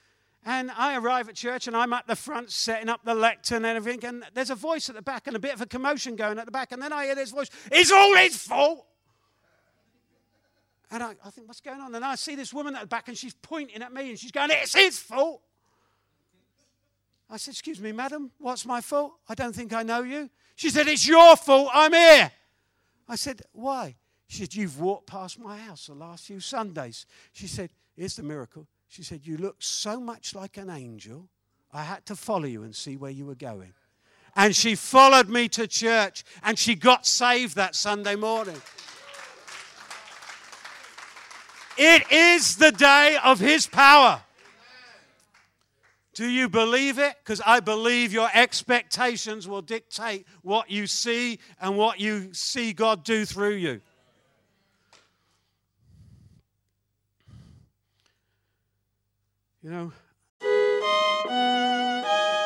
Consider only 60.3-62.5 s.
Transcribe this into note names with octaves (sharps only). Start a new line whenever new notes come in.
G#4 B4
D#5 C6
B3 F#5
D#5 G#5